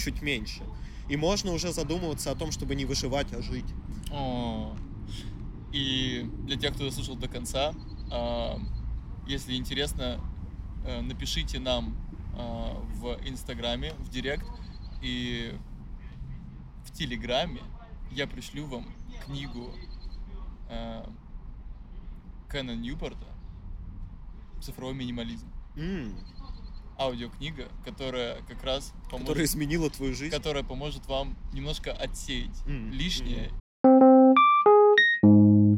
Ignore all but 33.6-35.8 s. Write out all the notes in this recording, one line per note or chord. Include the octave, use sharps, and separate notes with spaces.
C4
C4
D6
G#4
A#6
G#2